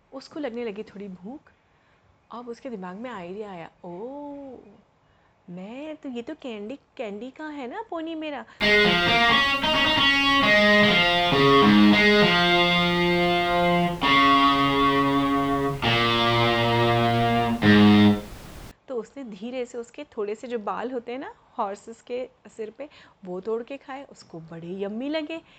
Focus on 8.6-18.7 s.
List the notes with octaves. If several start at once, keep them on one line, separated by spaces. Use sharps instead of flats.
G#3
F3
A#3
C#4
D#4
C#4
D#4
C#4
G#3
G#3
F3
C#3
G#2
G#3
F3
C#3
A#2
G#2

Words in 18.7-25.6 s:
तो उसने धीरे से उसके थोड़े से जो बाल होते हैं ना हॉर्सेस के सिर पे वो तोड़ के खाए उसको बड़े यम्मी लगे।